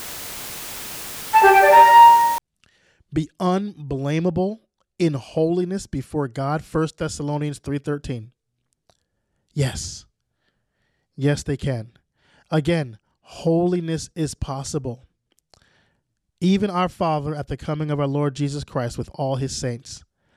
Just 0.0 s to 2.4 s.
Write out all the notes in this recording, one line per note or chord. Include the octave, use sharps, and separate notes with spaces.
A5
G4
G5
D5
A#5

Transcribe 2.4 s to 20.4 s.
be unblameable in holiness before God? 1 Thessalonians 3:13. Yes. Yes, they can. Again, holiness is possible. Even our Father at the coming of our Lord Jesus Christ with all his saints.